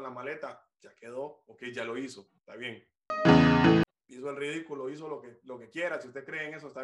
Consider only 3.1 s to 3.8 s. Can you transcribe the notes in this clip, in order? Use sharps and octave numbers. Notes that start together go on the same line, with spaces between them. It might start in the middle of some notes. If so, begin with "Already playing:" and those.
Already playing: D#5
E2 C#3 E3
A2 E3